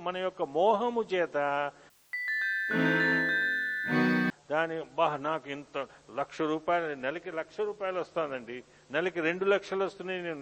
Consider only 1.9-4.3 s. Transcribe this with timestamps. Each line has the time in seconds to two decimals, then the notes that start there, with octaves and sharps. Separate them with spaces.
2.13 B6
2.28 A6
2.42 G6
2.71 E3 A3 C4 D#4 F#6
2.85 G6
3.00 A6
3.29 G6
3.42 A6
3.86 D#3 F#3 B3 F#4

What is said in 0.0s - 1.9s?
మన యొక్క మోహము చేత